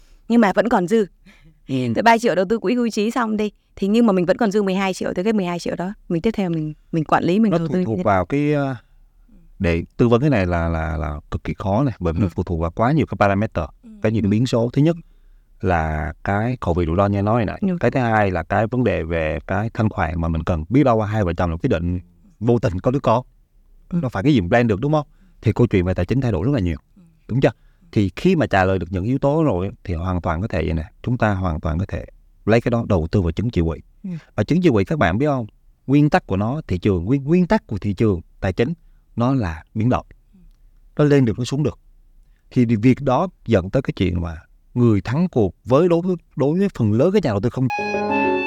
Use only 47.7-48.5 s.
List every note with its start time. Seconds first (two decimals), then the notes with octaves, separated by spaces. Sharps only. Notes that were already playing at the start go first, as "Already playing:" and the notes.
Already playing: G#5
47.78 G#3
47.94 G#3
48.09 C#4 A5
48.24 F#4